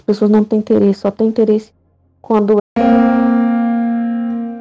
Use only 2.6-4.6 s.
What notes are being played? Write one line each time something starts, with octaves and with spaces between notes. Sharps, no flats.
A#3 C4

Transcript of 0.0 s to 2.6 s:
pessoas não têm interesse, só tem interesse quando